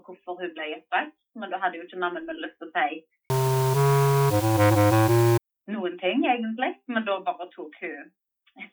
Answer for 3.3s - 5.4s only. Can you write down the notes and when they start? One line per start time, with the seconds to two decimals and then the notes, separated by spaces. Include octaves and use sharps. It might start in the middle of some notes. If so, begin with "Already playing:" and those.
Already playing: C3
3.75 C#3
4.31 G#2
4.41 A2
4.57 G#2
4.71 A2
4.75 G#2
4.91 A2
5.08 A#2